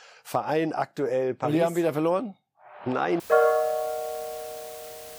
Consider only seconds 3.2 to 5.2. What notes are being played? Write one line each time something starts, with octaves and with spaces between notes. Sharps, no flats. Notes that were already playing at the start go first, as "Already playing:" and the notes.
A#4 D5 D#5 F#5 C#6 F6